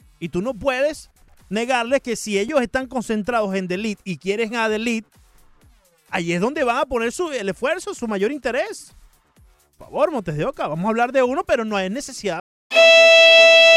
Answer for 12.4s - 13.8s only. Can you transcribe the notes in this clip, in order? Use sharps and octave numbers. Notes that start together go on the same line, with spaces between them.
E5